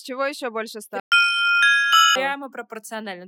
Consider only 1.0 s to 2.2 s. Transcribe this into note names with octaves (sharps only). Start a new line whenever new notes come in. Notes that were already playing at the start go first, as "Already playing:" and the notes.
F6 D#7
G#6
E6 F#7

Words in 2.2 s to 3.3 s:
Прямо пропорционально.